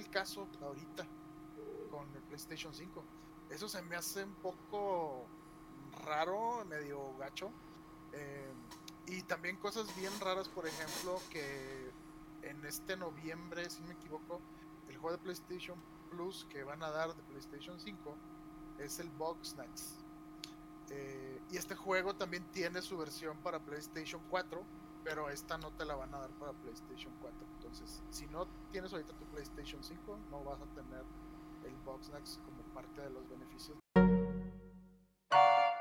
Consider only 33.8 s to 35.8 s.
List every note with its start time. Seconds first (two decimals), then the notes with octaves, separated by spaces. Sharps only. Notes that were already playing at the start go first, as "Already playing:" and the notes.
33.96 G1 F#3 A#4
35.32 D5 F5 F#5 A#5 C#6 F#6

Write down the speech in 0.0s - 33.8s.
el caso ahorita con el PlayStation 5. Eso se me hace un poco raro, medio gacho. Eh, y también cosas bien raras, por ejemplo, que en este noviembre, si me equivoco, el juego de PlayStation Plus que van a dar de PlayStation 5 es el Box Snacks. Eh, y este juego también tiene su versión para PlayStation 4, pero esta no te la van a dar para PlayStation 4. Entonces, si no tienes ahorita tu PlayStation 5, no vas a tener el Box Snacks como parte de los beneficios